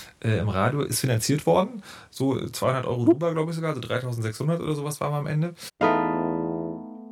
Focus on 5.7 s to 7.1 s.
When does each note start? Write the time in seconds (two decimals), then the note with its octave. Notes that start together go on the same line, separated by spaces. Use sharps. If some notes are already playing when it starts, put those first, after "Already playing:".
5.81 E2 A3 B3 D#4 A4 D#5 F5